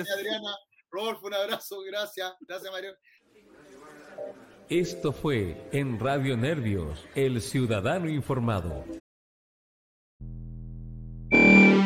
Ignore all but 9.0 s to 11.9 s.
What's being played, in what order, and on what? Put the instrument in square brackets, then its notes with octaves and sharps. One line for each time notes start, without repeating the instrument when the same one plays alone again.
[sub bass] E1
[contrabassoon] D#1 [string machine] G3 [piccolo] D7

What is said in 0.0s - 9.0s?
Gracias, Adriana. Rodolfo, un abrazo. Gracias. Gracias, Mario. Esto fue en Radio Nervios, El Ciudadano Informado.